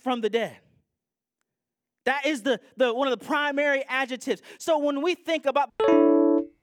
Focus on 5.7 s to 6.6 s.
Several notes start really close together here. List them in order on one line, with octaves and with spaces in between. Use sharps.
A4 C#5 E4 D4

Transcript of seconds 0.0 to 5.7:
from the dead. That is the, the one of the primary adjectives. So when we think about